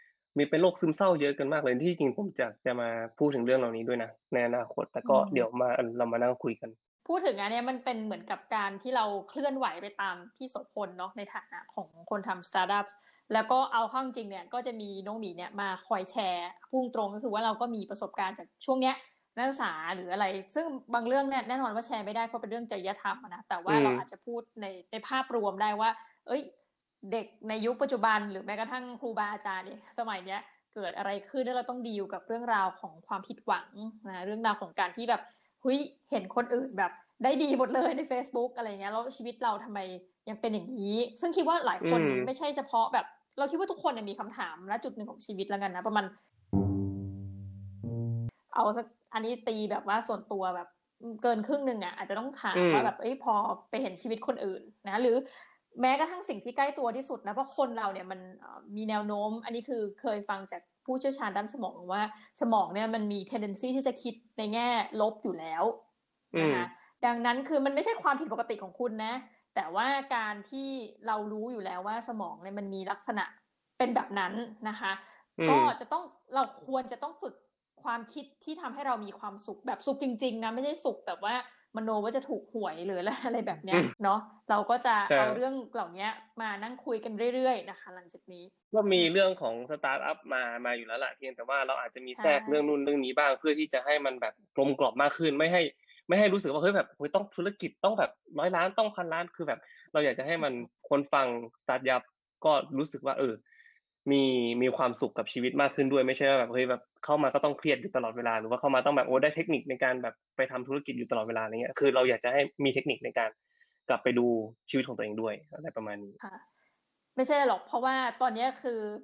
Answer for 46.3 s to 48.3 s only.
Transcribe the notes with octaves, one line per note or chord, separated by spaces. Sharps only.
G2
A#2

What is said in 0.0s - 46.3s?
มีเป็นโรคซึมเศร้าเยอะกันมากเลยที่จริงผมจะจะมาพูดถึงเรื่องเหล่านี้ด้วยนะในอนาคตแต่ก็อืมเดี๋ยวมาเรามานั่งคุยกันๆพูดถึงอันเนี้ยมันเป็นเหมือนกับการที่เราเคลื่อนไหวไปตามพี่โสพลเนาะในฐานะของคนทำสตาร์ทอัพแล้วก็เอาเข้าจริงเนี่ยก็จะมีน้องหมีเนี่ยมาคอยแชร์พุ่งตรงก็คือว่าเราก็มีประสบการณ์จากช่วงเนี้ยนักศึกษาหรืออะไร ซึ่งบางเรื่องเนี่ยแน่นอนว่าแชร์ไม่ได้เพราะเป็นเรื่องจริยธรรมอะนะแต่ว่าอืมเราอาจจะพูดในในภาพรวมได้ว่าเอ้ยเด็กในยุคปัจจุบัน หรือแม้กระทั่งครูบาอาจารย์เนี่ยสมัยเนี้ยเกิดอะไรขึ้นแล้วเราต้องดีลกับเรื่องราวของความผิดหวังนะเรื่องราวของการที่แบบเฮ้ยเห็นคนอื่นแบบ ได้ดีหมดเลยใน Facebook อะไรเงี้ยแล้วชีวิตเราทำไม ยังเป็นอย่างนี้ ซึ่งคิดว่าหลายคนไม่ใช่เฉพาะแบบเราคิดว่าทุกคนเนี่ยมีคำถามณจุดหนึ่งของชีวิตแล้วกันนะประมาณ